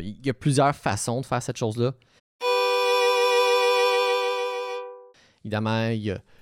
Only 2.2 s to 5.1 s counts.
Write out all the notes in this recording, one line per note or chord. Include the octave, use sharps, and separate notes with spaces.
G4 B4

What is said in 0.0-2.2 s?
Il y a plusieurs façons de faire cette chose-là.